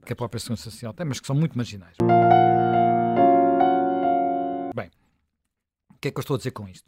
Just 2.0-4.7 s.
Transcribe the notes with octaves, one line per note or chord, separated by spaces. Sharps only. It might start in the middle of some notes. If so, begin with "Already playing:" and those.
Already playing: A#2 F3 A#3
F5
F5
F#5
F5
F#3 C#4 F4 F5
F#5
F5